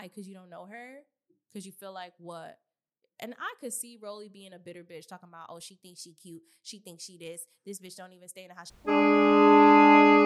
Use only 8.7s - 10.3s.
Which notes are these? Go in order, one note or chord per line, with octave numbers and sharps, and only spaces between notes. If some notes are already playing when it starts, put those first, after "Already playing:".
G#3 D4 G#4